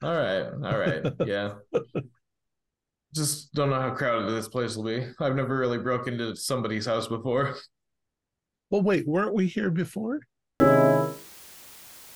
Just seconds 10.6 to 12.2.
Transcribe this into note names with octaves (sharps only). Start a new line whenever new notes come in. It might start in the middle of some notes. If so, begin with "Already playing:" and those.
Already playing: C3 D#3 G#3 C#4 E4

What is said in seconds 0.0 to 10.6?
All right, all right, yeah. Just don't know how crowded this place will be. I've never really broken into somebody's house before. Well, wait, weren't we here before?